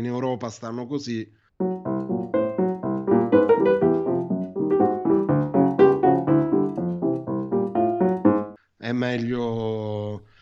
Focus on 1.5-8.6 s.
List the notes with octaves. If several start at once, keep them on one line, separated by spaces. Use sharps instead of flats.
F#3
C2
A#2 F#3
A2 C5
F#3
C2
A#2 G3
G#2 B4
A#4
E3 G3
B4
E2 G4
C3 F3
F#2
D#3 G3
G4
G#2 F#4
E3 G3
D2
C#3 F#3
C#2 G4
C#3 F3 F#4
D2 E4
D3 G3
F2
C3 E3
C2
A#2 G3
A2 F4
F#3
G#2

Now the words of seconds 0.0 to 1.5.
in Europa stanno così